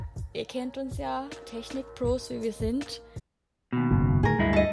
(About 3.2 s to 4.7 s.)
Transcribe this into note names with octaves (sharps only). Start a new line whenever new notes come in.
D#2 B2
F#1 G#2
A2 D3 D#3 G#4 A#4
D2 G2 G#3 E4
A4 D#5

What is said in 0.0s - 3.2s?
ihr kennt uns ja, Technik-Pros, wie wir sind.